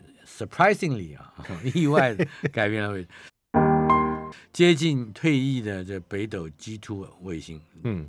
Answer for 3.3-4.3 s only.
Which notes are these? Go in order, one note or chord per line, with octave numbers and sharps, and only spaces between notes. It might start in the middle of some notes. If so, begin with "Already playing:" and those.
D#2 D#3 G3
C6